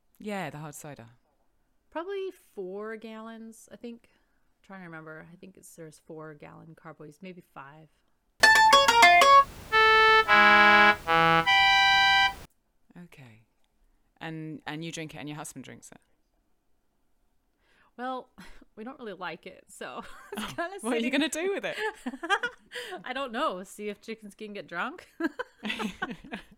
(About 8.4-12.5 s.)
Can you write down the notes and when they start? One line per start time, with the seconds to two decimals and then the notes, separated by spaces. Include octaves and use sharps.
8.43 A5
8.55 A5
8.73 C#5
8.88 A#4
9.02 F4
9.21 C#5
9.72 A4
10.27 G#3 E4
11.07 E3
11.46 G5 B5